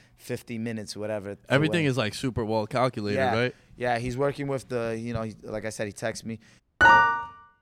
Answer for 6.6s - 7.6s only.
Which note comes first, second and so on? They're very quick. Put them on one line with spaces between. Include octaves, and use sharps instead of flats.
F#6 A#5 D6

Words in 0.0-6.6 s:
50 minutes, whatever. everything weigh." is like super well calculated, yeah, right? Yeah, he's working with the, you know, he, like I said, he texted me.